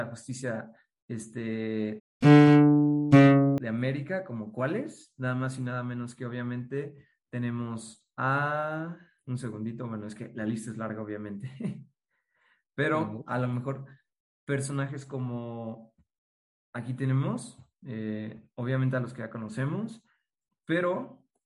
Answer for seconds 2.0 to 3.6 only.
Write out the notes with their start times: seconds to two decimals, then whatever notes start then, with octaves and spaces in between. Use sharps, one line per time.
2.24 D3
3.13 C#3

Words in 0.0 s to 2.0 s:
la Justicia este,